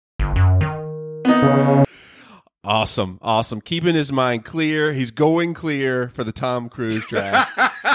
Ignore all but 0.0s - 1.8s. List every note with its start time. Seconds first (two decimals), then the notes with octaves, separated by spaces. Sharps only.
0.19 G1
0.36 F#2
0.61 D#3
1.25 B3 D#4
1.42 C#3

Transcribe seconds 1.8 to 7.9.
Awesome, awesome. Keeping his mind clear. He's going clear for the Tom Cruise draft.